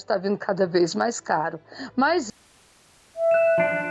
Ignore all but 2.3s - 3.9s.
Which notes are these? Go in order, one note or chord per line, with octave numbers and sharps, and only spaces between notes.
E5
F#6 E7
F3 D4